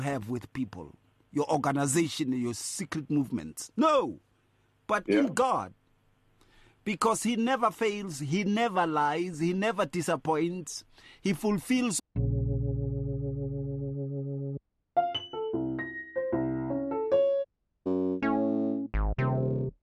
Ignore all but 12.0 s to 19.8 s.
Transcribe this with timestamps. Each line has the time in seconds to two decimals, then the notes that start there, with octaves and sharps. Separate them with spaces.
12.16 A#1 C#3
14.97 F5
15.15 F#7
15.33 A4
15.53 C2
15.79 A#6
16.16 C5
16.33 C2
16.70 C#4
16.91 A4
17.12 C#5
17.86 F#2
18.22 A2 C#4
18.94 G#1
19.18 D#1 C3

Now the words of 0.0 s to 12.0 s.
have with people, your organization, your secret movements. No, but in God. Because He never fails, He never lies, He never disappoints, He fulfills